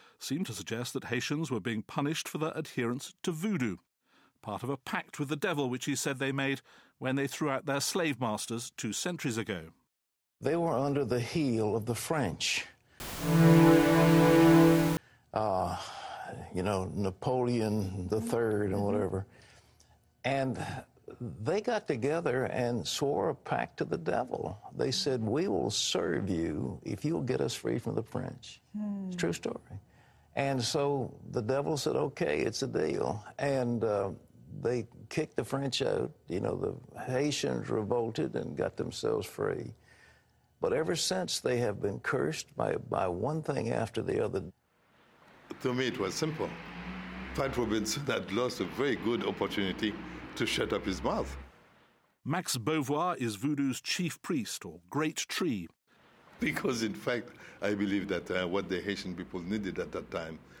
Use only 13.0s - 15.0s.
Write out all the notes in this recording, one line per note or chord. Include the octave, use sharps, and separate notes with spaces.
D3 E3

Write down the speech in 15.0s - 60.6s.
Uh, you know, Napoleon the Third and whatever. And they got together and swore a pact to the devil. They said, We will serve you if you'll get us free from the French. Hmm. It's a true story. And so the devil said, Okay, it's a deal. And uh, they kicked the French out. You know, the Haitians revolted and got themselves free. But ever since, they have been cursed by, by one thing after the other. To me, it was simple. Pat Robinson had lost a very good opportunity to shut up his mouth. Max Beauvoir is voodoo's chief priest, or great tree. Because, in fact, I believe that uh, what the Haitian people needed at that time